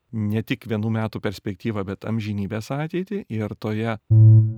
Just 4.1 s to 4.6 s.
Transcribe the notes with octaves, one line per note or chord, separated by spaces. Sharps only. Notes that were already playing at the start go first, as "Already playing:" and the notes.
Already playing: A2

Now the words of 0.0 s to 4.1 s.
ne tik vienų metų perspektyva, bet amžinybės ateitį ir toje